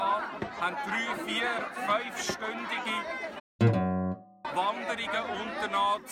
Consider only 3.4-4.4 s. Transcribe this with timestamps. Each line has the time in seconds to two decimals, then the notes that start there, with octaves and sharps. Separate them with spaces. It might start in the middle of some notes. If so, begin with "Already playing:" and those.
3.61 A#2
3.67 E2
3.73 F#2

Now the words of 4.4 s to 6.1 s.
Wanderungen unternommen,